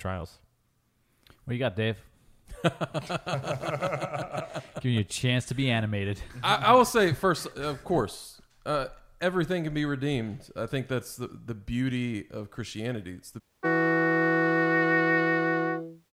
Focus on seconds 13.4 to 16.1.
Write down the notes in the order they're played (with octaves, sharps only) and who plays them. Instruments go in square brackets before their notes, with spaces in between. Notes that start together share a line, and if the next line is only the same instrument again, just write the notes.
[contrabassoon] E3 [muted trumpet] F#4